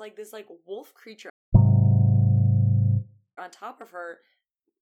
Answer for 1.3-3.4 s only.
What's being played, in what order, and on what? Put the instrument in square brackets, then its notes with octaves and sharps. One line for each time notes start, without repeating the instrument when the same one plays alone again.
[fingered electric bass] G#2 C3 F#3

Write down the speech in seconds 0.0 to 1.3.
like this like wolf creature